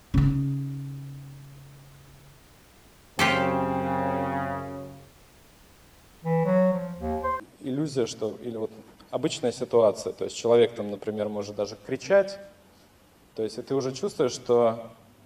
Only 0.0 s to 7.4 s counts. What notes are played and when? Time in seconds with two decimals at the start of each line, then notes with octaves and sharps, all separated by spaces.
0.14 C#3 D#4
3.19 F#2 C#3 C4 F4 G4 A4
6.24 E3
6.45 F#3
6.72 F3
6.98 D#2
7.23 C5